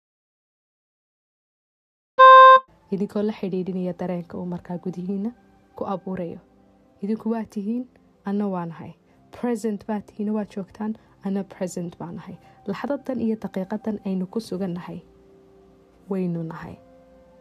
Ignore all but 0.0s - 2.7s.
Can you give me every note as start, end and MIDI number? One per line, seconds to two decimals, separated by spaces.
2.19 2.56 72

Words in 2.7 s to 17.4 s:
Idinkoo la xidhiidhinaya dareenka uu markaa gudihiina ku abuurayo. Idinku waa tihiin anna waa nahay present baa tihiina waa joogtaan anna present baa nahay laxdadan iyo daqiiqadan aynu ku sugannahay waynu nahay